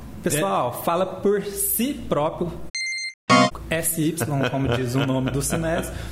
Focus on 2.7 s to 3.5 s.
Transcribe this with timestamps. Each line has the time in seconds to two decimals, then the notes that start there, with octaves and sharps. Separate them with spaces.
2.75 C7
3.30 C3 G3 B3 D#5 F5 C6 C#6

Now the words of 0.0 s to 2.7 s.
Pessoal, fala por si próprio,